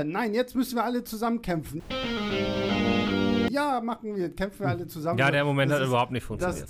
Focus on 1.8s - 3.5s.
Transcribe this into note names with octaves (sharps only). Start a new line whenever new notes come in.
C4
A#3
G#3
G#2 C3 G3
G2 A#2 G#3
G2 A#2 A#3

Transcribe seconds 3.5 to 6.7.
Ja, machen wir, kämpfen wir alle zusammen. Ja, der Moment Das hat ist- überhaupt nicht das, funktioniert.